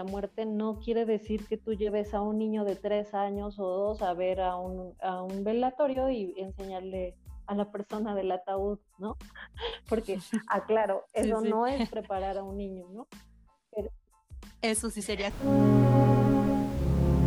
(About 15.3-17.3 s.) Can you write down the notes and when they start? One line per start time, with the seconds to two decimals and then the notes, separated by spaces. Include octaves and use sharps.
15.40 B2 G#3 C#4
16.74 C#2 C3 F3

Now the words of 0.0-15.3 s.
muerte no quiere decir que tú lleves a un niño de tres años o dos a ver a un, a un velatorio y enseñarle a la persona del ataúd, ¿no? Porque, aclaro, eso no es preparar a un niño, ¿no? eso sí sería